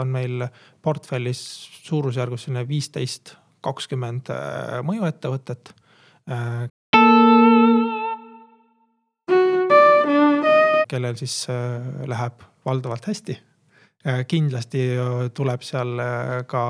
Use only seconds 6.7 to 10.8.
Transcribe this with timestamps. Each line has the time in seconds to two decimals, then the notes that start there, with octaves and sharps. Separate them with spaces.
6.94 A#3 A4
9.28 F#4
9.70 D5
10.07 D4
10.45 D#5